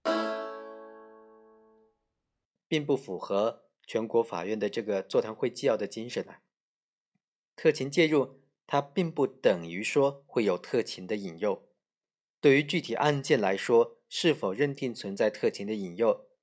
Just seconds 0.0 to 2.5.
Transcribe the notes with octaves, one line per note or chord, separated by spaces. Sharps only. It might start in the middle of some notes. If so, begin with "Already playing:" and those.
A3 C#4 E4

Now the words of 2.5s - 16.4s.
并不符合全国法院的这个座谈会纪要的精神啊。特勤介入，它并不等于说会有特勤的引诱。对于具体案件来说，是否认定存在特勤的引诱？